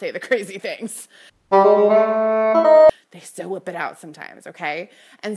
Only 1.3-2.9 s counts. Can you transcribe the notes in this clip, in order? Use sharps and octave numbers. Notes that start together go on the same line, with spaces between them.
G3
G#3
G#3
A3
E4
D#4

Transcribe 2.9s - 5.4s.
they still whip it out sometimes, okay? And